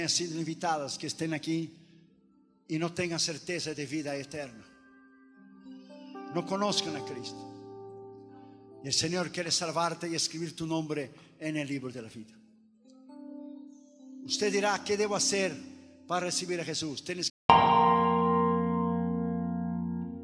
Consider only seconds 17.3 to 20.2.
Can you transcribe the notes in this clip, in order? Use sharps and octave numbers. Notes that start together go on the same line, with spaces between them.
F2 A#3 G5 A#5 C6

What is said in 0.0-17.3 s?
hayan sido invitadas, que estén aquí y no tengan certeza de vida eterna. No conozcan a Cristo. Y el Señor quiere salvarte y escribir tu nombre en el libro de la vida. Usted dirá, ¿qué debo hacer? Para recibir a Jesús, tienes